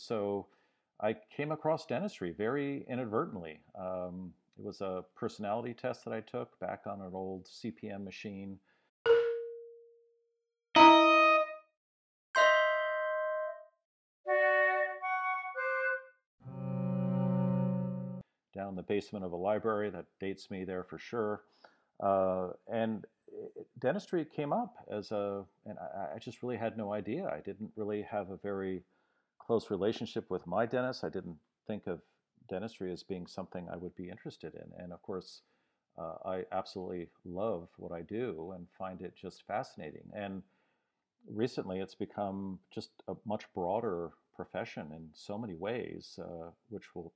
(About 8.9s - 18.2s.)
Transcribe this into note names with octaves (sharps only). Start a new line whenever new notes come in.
A#4
E4 D#5 A#5
D#5 E5 C6 G6
F#4 D5
F#5 C#6
C5 D6 F#6
C3 F#3